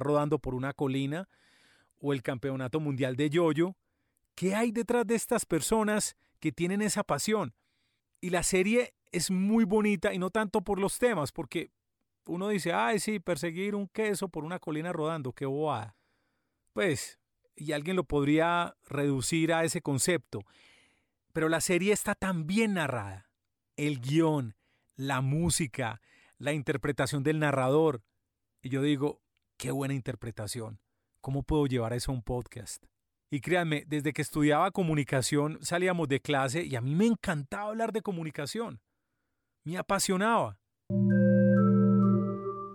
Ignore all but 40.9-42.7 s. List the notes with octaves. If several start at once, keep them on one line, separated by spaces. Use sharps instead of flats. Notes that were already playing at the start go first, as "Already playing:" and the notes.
Already playing: A#2 G3
C5
A4
G4